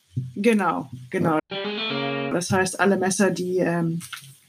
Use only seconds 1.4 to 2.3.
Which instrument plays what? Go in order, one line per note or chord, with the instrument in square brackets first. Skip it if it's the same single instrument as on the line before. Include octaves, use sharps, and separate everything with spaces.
[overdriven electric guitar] G3
G#3
A3
[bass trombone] C#3 [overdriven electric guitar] A#3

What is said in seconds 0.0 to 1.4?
Genau, genau.